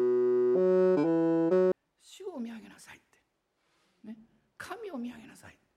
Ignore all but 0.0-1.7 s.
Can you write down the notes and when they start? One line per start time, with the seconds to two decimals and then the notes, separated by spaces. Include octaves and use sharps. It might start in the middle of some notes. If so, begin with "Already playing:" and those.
Already playing: B2
0.56 F#3
0.97 D3
1.04 E3
1.51 F#3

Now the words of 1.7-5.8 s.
主を見上げなさいって、ね、神を見上げなさい。